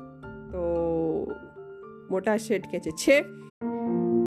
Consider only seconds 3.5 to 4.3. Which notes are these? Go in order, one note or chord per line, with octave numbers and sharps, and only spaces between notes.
A#3
F3
A#2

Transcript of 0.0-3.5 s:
તો મોટા શેઠ કે છે.